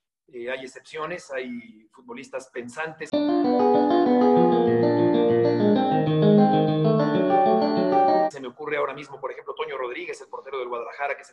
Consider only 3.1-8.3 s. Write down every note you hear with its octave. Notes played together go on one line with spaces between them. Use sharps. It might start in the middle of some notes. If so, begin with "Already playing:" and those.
D4
F4
B3
G#4
D4
F4
B3
G#4
F3
A#3
A#2
D4
F3
A#3
A#2
D4
G#3
C4
D#3
D#3
G#3
C4
D#3
D#3
A3
D4
F#3
G4
A3
D4
F#3
G4
D#4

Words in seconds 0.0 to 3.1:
Hay excepciones, hay futbolistas pensantes.